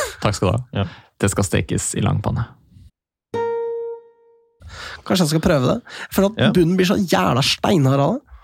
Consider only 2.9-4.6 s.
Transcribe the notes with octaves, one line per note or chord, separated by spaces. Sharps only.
A#4